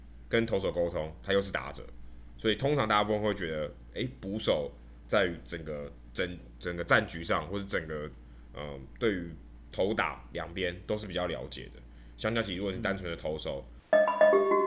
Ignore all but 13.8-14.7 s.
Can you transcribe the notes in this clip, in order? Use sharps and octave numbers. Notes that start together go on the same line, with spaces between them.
D#5
B5
D#5
G4
F#4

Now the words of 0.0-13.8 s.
跟投手沟通，他又是打者，所以通常大部分会觉得，诶，捕手在于整个整整个战局上，或者整个呃对于投打两边都是比较了解的。相较起，如果你单纯的投手